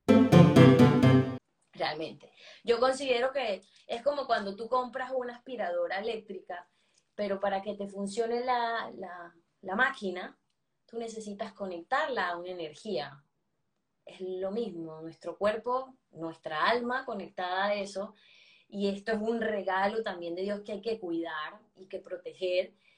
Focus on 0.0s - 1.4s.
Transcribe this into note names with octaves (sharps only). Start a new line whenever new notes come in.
A3 C4
D3 F3
C3 E3
B2 D3
C3